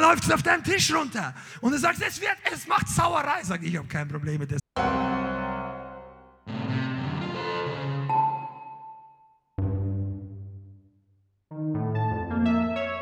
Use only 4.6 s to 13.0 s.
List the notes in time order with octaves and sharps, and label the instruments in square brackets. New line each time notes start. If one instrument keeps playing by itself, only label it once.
[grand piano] C2 F#3 F#5 [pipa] C4
[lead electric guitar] A2 C3
C3
F#2 D3
F4
A4 C5
C#3
[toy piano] A5
[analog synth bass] G2
[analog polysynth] D#3
A2
A5
F2
A#3
E5
C#5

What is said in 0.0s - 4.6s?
läuft es auf deinem Tisch runter. Und du sagst, es wird, es macht Sauerei. Sagt, ich habe kein Problem mit der